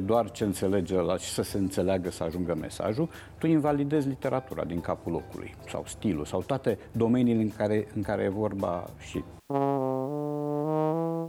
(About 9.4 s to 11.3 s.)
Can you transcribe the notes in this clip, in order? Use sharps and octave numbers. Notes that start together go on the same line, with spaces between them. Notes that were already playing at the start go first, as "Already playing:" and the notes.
C#3
C3
D3
D#3
E3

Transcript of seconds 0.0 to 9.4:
doar ce înțelege la și să se înțeleagă să ajungă mesajul, tu invalidezi literatura din capul locului sau stilul sau toate domeniile în care, în care e vorba și